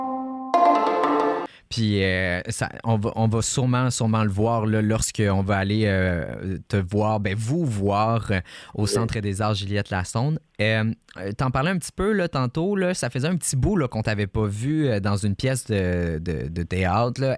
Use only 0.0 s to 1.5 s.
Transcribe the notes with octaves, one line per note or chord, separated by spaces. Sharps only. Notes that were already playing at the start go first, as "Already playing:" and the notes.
Already playing: C4
F4
D4
A3
F3
D3
F3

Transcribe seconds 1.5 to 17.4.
Puis euh, ça, on, va, on va sûrement, sûrement le voir là, lorsqu'on va aller te voir, ben vous voir au Centre des Arts Juliette Lassonde. T'en parlais un petit peu là, tantôt, là, ça faisait un petit bout là, qu'on t'avait pas vu dans une pièce de, de, de théâtre.